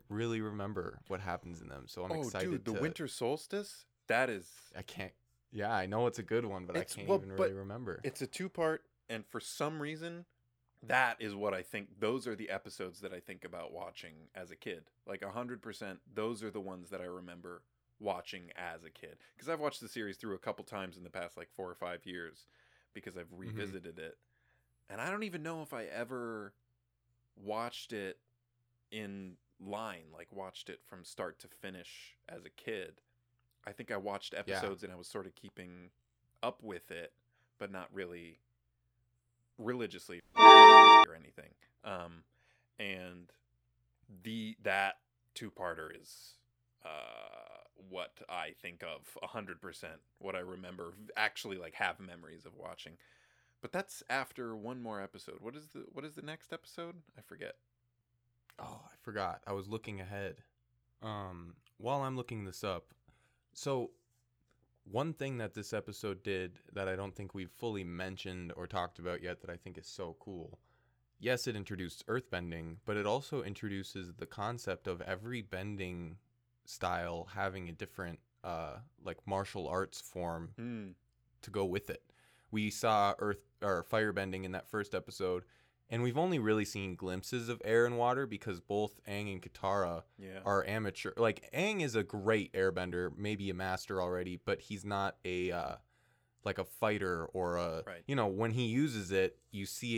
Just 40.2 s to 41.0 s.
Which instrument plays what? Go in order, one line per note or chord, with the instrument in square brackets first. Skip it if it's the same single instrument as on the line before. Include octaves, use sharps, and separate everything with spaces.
[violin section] A3 E4 G4 A#5 D6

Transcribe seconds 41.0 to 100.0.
or anything. Um, and the that two parter is uh what I think of a hundred percent what I remember actually like have memories of watching. But that's after one more episode. What is the what is the next episode? I forget. Oh, I forgot. I was looking ahead. Um, while I'm looking this up, so one thing that this episode did that I don't think we've fully mentioned or talked about yet that I think is so cool. Yes, it introduced earthbending, but it also introduces the concept of every bending style having a different uh like martial arts form Hmm. to go with it. We saw earth or firebending in that first episode, and we've only really seen glimpses of air and water because both Aang and Katara Yeah. are amateur. Like Aang is a great airbender, maybe a master already, but he's not a uh, like a fighter or a Right. you know when he uses it, you see